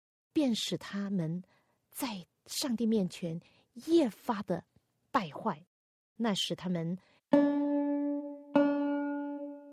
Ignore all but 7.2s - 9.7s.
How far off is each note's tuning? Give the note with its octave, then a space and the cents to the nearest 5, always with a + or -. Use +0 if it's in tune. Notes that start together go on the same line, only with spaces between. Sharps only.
D4 -35
D4 -40